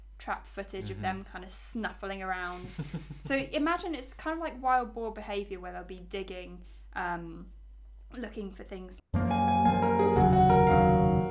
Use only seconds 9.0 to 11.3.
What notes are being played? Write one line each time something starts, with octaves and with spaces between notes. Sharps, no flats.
F#2 F3 A#3
G#5
G#5
F#2 F3 A#3 G#5
A#4
G#4
F1 D#2 C#3 F#3 F#4
F#4
A#4
F1 D#2 C#3 F#3 F5